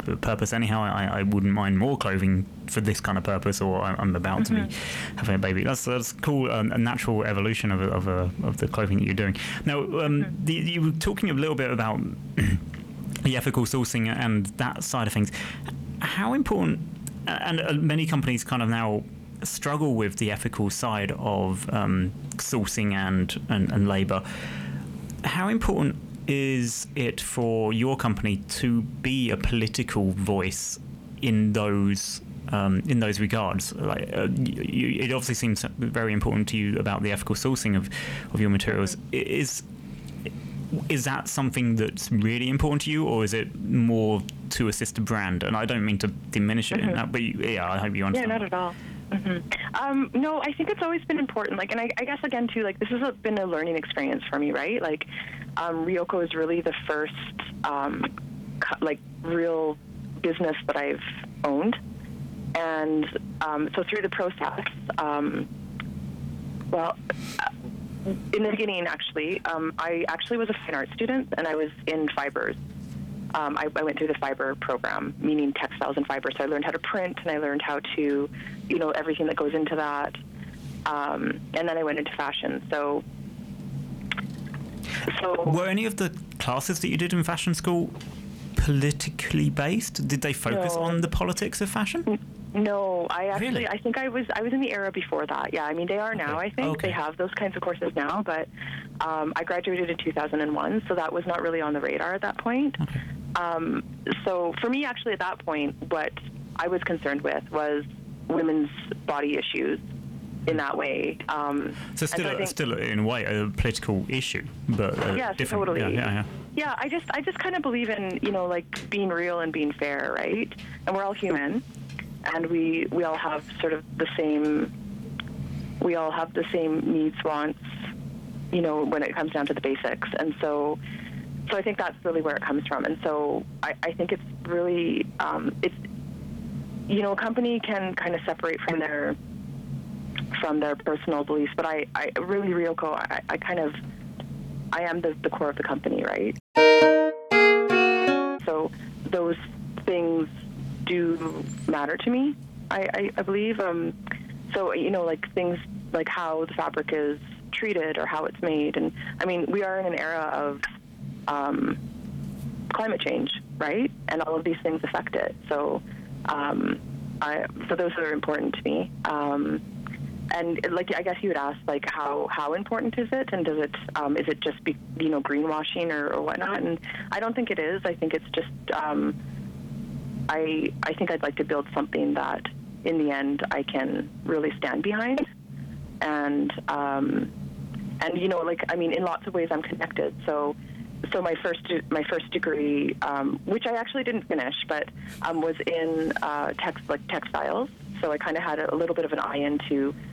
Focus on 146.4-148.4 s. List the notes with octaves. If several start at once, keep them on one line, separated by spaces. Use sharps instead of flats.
D#4 A#4
D#4
A#3 G#4
A#3 F#4
C#4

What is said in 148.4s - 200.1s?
So those things do matter to me. I, I, I believe. Um, so you know, like things like how the fabric is treated or how it's made, and I mean, we are in an era of um, climate change, right? And all of these things affect it. So, um, I, so those are important to me. Um, and like I guess you would ask, like how how important is it, and does it um, is it just be you know greenwashing or, or whatnot? And I don't think it is. I think it's just um, I I think I'd like to build something that in the end I can really stand behind, and um, and you know like I mean in lots of ways I'm connected. So so my first my first degree, um, which I actually didn't finish, but um, was in uh, text like textiles. So I kind of had a little bit of an eye into